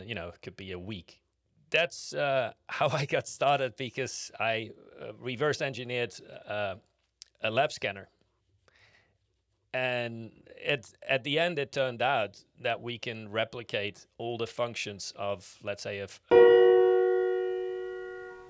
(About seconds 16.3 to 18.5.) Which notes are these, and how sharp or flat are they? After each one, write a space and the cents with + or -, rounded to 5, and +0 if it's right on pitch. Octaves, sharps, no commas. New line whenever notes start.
F#4 +0 A#4 +35